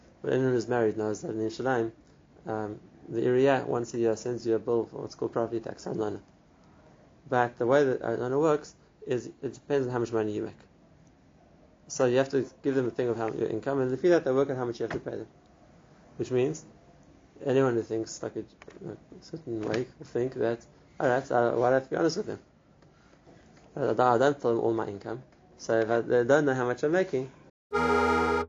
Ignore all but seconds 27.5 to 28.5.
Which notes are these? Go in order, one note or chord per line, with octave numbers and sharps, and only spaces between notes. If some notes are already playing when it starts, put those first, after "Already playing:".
E2 G#4 A#4